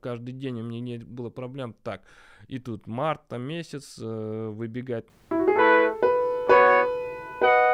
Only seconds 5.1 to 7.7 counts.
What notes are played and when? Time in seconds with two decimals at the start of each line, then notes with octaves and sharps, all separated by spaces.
5.31 E4
5.39 F#4
5.48 G#4
5.56 A3 E4 A4 B4
6.03 B4
6.49 B3 F#4 B4 C#5
7.42 B4 D#5 F#5